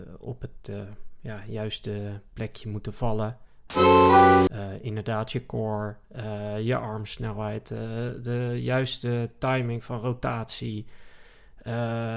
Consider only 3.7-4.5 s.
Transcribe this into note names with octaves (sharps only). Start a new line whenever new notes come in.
F#2 A4 C5
G4 B4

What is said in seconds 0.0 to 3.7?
op het eh, ja, juiste plekje moeten vallen.